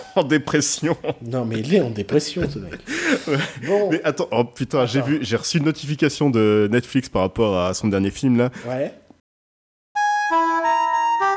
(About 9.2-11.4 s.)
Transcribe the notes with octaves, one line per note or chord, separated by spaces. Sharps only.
G#5
E4
A#5
A#5
G4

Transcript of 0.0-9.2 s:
en dépression. non, mais il est en dépression, ce mec. Bon, Mais attends, oh putain, j'ai vu, j'ai reçu une notification de Netflix par rapport à son dernier film là. ouais.